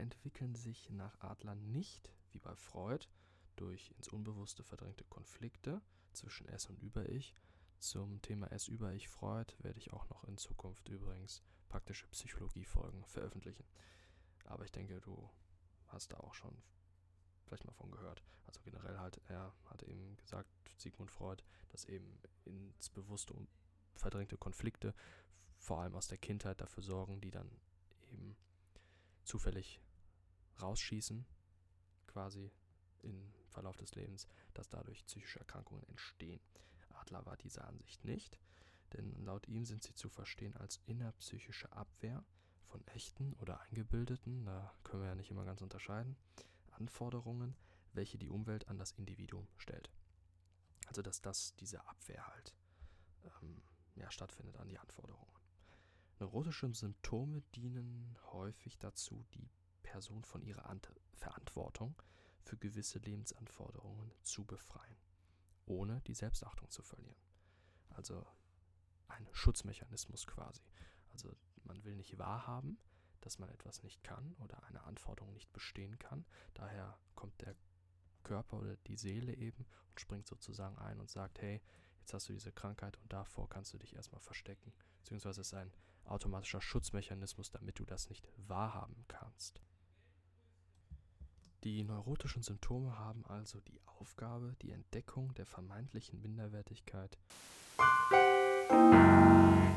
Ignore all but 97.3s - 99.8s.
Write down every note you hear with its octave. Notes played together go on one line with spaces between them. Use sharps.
C6 D6 F#6
G4 C5 F#5
A#3 D#4 E4 C5 G5
C#2 F#2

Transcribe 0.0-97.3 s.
entwickeln sich nach Adler nicht, wie bei Freud, durch ins Unbewusste verdrängte Konflikte zwischen S und Über-Ich. Zum Thema S über Ich Freud werde ich auch noch in Zukunft übrigens praktische Psychologie-Folgen veröffentlichen. Aber ich denke, du hast da auch schon vielleicht mal von gehört. Also generell halt, er hatte eben gesagt, Sigmund Freud, dass eben ins Bewusste verdrängte Konflikte, vor allem aus der Kindheit, dafür sorgen, die dann eben zufällig rausschießen, quasi im Verlauf des Lebens, dass dadurch psychische Erkrankungen entstehen. Adler war dieser Ansicht nicht, denn laut ihm sind sie zu verstehen als innerpsychische Abwehr von echten oder eingebildeten, da können wir ja nicht immer ganz unterscheiden, Anforderungen, welche die Umwelt an das Individuum stellt. Also dass das diese Abwehr halt ähm, ja, stattfindet an die Anforderungen. Neurotische Symptome dienen häufig dazu, die Person von ihrer Ant Verantwortung für gewisse Lebensanforderungen zu befreien, ohne die Selbstachtung zu verlieren. Also ein Schutzmechanismus quasi. Also man will nicht wahrhaben, dass man etwas nicht kann oder eine Anforderung nicht bestehen kann. Daher kommt der Körper oder die Seele eben und springt sozusagen ein und sagt, hey, jetzt hast du diese Krankheit und davor kannst du dich erstmal verstecken. Beziehungsweise ist ein automatischer Schutzmechanismus, damit du das nicht wahrhaben kannst. Die neurotischen Symptome haben also die Aufgabe, die Entdeckung der vermeintlichen Minderwertigkeit